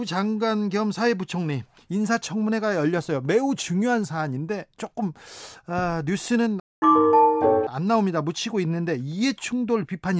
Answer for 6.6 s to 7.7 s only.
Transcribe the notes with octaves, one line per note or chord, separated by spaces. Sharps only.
D#4 C6 D6
A#4
A5
A4 C#5 G5